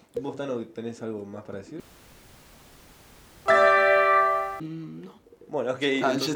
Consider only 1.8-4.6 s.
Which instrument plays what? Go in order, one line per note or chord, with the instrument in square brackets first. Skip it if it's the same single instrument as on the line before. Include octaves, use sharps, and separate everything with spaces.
[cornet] G4 [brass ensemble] D5 [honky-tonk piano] E5 A6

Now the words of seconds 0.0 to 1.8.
¿Vos, Tano, tenés algo más para decir?